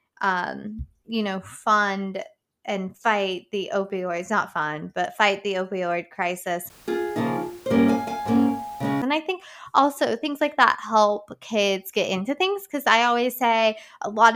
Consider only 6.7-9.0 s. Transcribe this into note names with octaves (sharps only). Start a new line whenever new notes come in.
F4 G#4
C#3 F3 A#3 D#4
C5
G#2 G3 A#3 C#4 G4 A#4
F5 G#5
F5 G#5
G#2 G3 A#3 C#4
C#3 G#3 C#4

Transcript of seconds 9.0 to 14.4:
And i think also things like that help kids get into things because i always say a lot